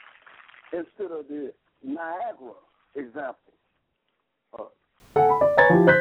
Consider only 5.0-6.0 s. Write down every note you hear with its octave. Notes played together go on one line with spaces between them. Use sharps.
A4 F#5 G#5
B5
D5
B4 C#5 G#5 A#5 G#6 A6
F3 E4 G4
C5 F#6 G6 B6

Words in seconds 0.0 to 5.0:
instead of the Niagara example. Uh,